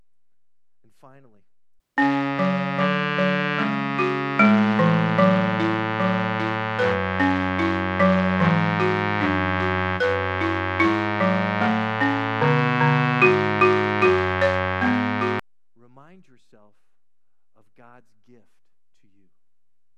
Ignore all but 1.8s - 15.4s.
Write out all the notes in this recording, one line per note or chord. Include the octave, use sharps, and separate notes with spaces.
C#3 C#4
F#3
D3 F#3
F#3
C#3 G#3
F#4
A2 G#3
E3
F#3
E4
F#3
E4
F#2 B4
C#4
E4
F#3
G#2 E3
F#4
F#2 D4
F#4
F#2 B4
E4
G#2 E4
F#3
A2 A3
C#4
B2 D3
D3
G#2 F#4
F#4
F#2 F#4
C#5
G#2 B3
F#4